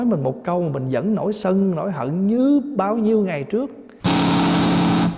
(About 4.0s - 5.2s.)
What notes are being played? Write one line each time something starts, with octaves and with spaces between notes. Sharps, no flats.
F3 A3 C#4 D#4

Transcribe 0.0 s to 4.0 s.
mình một câu mà mình vẫn nổi sân, Nổi hận như bao nhiêu ngày trước